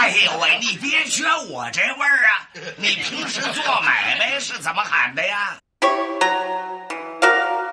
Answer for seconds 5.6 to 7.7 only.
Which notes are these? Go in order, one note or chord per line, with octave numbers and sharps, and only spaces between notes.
E4 G4 C#5
F#3 A#5
E3
F#4 A#4 D5 F5